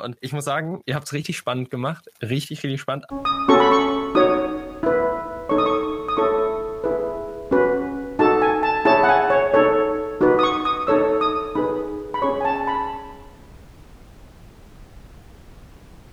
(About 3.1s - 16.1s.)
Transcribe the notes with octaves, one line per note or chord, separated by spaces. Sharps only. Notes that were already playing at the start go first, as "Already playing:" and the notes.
Already playing: C#4
D#6
C#4 F#4 A4 C#6
B5
C#6
D#4 F#4 C#5 D#6
E4 B4
D#4 A4 C#5 C#6
D#6
C#6
D#6
E4 A4 C#5 C#6
E4 G#4 B4
C#4 F#4 B4
D#4 F#4 A4 A5
G#5
A5
E4 G#4 C#5 A5
F#5
G#5
C#5
D#4 A4 C#5
D#4 F#4 B4
D#6
C#6
D#6
D#4 A4 C#5 E6
D#6
D#4 G#4 B4 B5
B5
C#4 G#4 C#5 C#6
G#5
A5
A5
B5